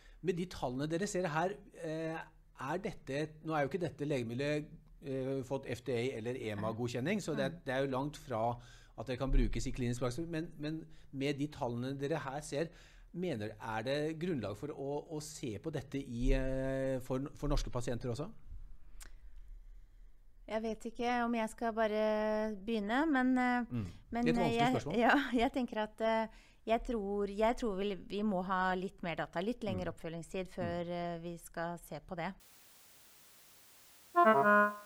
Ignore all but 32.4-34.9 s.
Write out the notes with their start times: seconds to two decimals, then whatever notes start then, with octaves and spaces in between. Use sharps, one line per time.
34.17 F4
34.25 A3
34.34 C#3
34.43 G#3